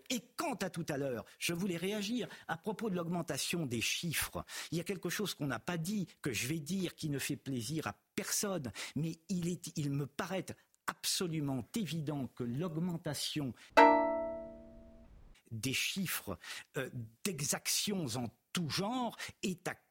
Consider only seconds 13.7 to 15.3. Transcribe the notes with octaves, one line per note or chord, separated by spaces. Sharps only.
A#3 D4 E4 E5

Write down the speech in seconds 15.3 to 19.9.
des chiffres euh, d'exactions en tout genre est à